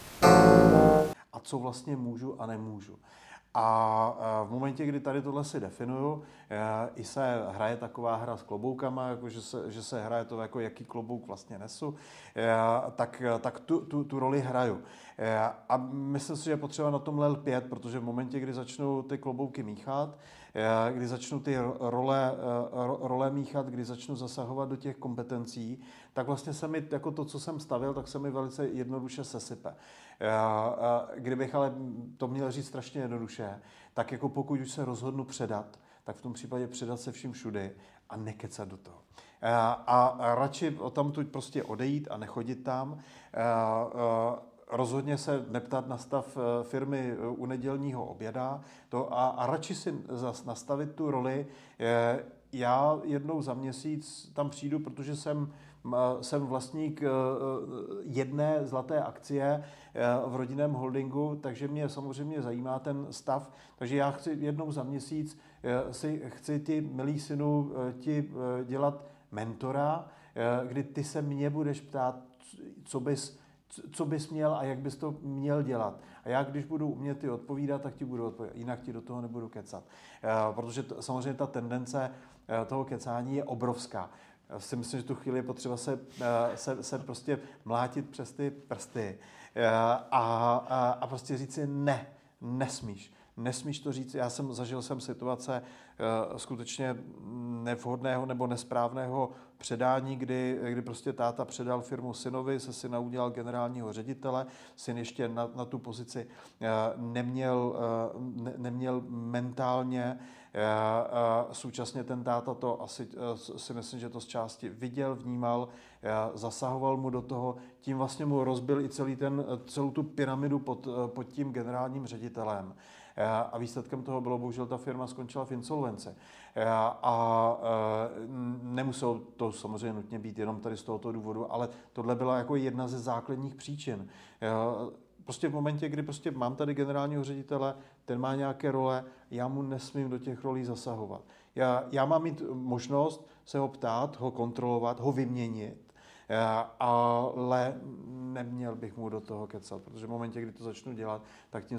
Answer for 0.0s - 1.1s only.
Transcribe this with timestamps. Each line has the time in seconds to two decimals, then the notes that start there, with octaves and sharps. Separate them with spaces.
0.23 A1 D3 F3 F#3
0.71 D#3